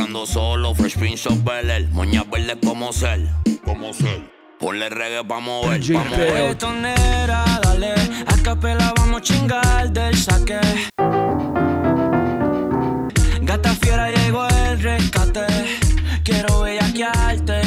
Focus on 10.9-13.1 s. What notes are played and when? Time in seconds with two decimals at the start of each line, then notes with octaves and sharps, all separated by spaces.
10.98 A1 A2 E3 G4
11.13 G4
11.27 F1 E2 D3
11.56 F1 F2 D3 F4
11.84 C2 C3 E3 E4
11.98 E4
12.12 F1 E2 B2 F4
12.40 B1 B2 D4
12.70 D2 C3 E3